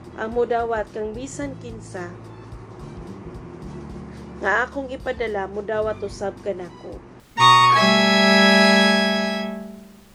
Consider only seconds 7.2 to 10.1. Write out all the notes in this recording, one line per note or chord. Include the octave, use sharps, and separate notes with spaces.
B2 A#5 C#6 D#6
G3 A3 E5 G#5 G#6